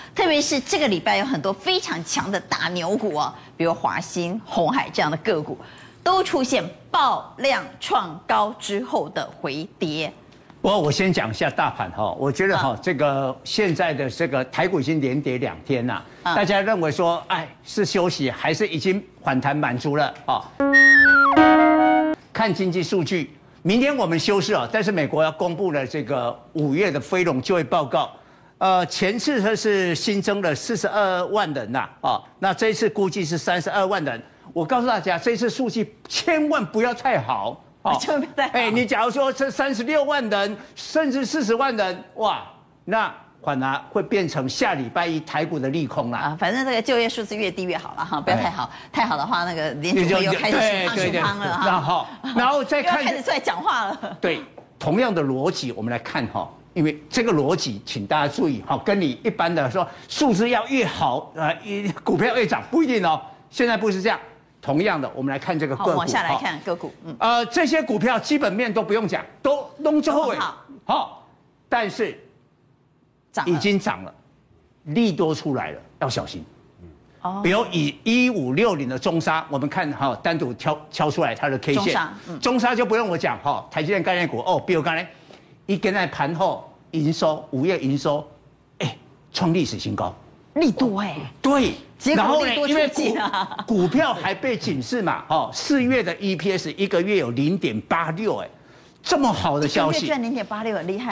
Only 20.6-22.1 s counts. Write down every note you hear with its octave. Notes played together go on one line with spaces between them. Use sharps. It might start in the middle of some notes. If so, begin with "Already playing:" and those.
Already playing: C#4
A#6
A6
F#6
F6
C#6
F5
D#4 F#5
F5
F#5